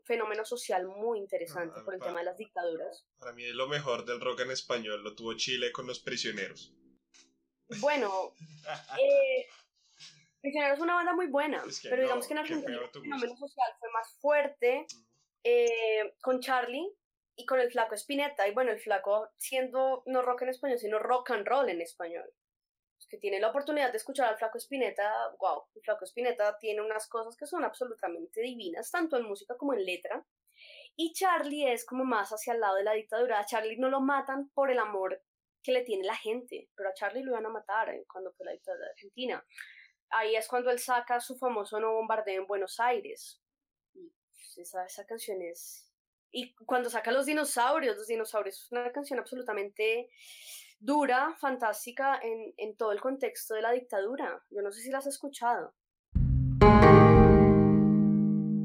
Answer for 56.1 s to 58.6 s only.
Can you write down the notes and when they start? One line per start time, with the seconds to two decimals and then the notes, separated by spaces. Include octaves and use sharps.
56.15 C3
56.61 A2 G#3
56.82 D#3 G4
57.15 G#3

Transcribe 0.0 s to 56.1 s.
fenómeno social muy interesante por el tema de las dictaduras. Para mí lo mejor del rock en español lo tuvo Chile con los prisioneros. Bueno, eh, Prisioneros es una banda muy buena, pero digamos que en Argentina el fenómeno social fue más fuerte. Eh, con Charlie, y con el flaco Spinetta, y bueno, el flaco siendo no rock en español, sino rock and roll en español. que tiene la oportunidad de escuchar al flaco Spinetta, wow, el flaco Spinetta tiene unas cosas que son absolutamente divinas, tanto en música como en letra. Y Charlie es como más hacia el lado de la dictadura. A Charlie no lo matan por el amor que le tiene la gente, pero a Charlie lo iban a matar eh, cuando fue la dictadura de Argentina. Ahí es cuando él saca su famoso no bombardeo en Buenos Aires. Y pues, esa, esa canción es y cuando saca Los Dinosaurios, Los Dinosaurios es una canción absolutamente dura, fantástica en, en todo el contexto de la dictadura. Yo no sé si la has escuchado.